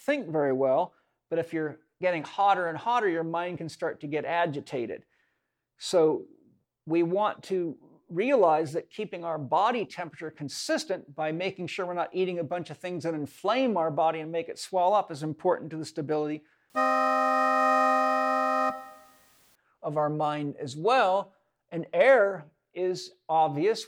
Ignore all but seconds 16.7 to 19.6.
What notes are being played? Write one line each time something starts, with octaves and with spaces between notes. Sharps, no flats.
C4 D#5